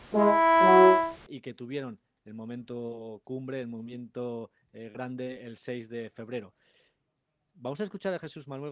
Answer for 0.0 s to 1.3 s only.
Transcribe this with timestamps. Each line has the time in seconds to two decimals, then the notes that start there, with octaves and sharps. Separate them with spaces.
0.14 G#3 E4
0.62 F#3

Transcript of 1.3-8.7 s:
y que tuvieron el momento cumbre, el momento grande el 6 de febrero. Vamos a escuchar a Jesús Manuel